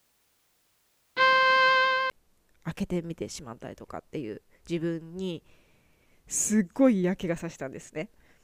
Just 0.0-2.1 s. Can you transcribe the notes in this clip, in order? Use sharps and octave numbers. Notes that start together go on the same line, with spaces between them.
C5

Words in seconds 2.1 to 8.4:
開けてみてしまったりとかっていう自分にすっごい嫌気がさしたんですね。